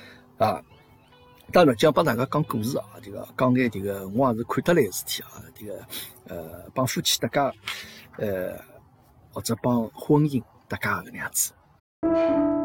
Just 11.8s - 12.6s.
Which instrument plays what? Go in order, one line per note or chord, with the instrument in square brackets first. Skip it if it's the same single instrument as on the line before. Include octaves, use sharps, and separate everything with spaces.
[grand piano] E4
D4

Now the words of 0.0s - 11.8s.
伐？啊。当然，讲帮大家讲故事啊，这个讲眼这个我也是看得来的事体啊，这个呃帮夫妻搭界，呃或者帮婚姻搭界搿能样子